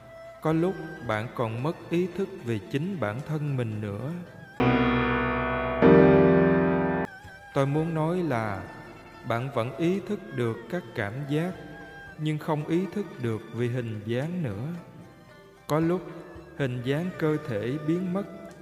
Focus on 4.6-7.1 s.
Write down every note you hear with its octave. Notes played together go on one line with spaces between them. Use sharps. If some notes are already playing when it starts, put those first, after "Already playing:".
Already playing: C2 B2 B3
F2 D#3 G3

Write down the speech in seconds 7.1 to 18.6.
Tôi muốn nói là, bạn vẫn ý thức được các cảm giác, nhưng không ý thức được về hình dáng nữa. Có lúc, hình dáng cơ thể biến mất